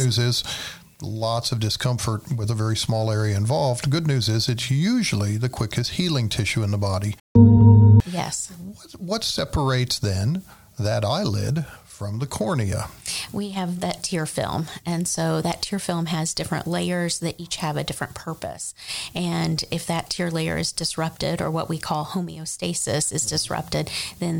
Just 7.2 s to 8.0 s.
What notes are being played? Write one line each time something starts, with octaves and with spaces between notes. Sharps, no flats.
G#2 A#3
G#2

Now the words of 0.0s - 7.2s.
bad news is lots of discomfort with a very small area involved. Good news is it's usually the quickest healing tissue in the body.